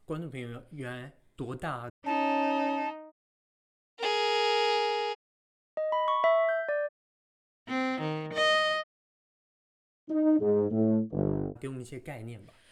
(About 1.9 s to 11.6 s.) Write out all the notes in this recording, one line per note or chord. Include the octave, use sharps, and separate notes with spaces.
C#4 D#4 A5
G#4 A#4
D#5
B5
C#6
E5
G6
D5
C4
D#3
D#5
D#4
G#2
A2
G1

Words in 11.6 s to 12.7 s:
给我们一些概念吧。